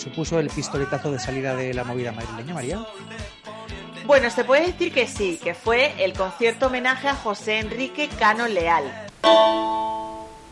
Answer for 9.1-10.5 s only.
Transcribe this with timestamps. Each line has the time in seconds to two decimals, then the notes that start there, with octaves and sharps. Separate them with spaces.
9.24 A3 E4 A5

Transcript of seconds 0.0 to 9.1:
supuso el pistoletazo de salida de la movida madrileña, María? Bueno, se puede decir que sí, que fue el concierto homenaje a José Enrique Cano Leal.